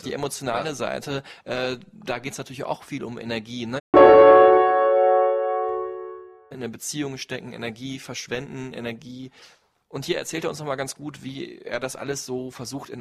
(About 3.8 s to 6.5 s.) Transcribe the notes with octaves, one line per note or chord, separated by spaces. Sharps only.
F#4 A4 C#5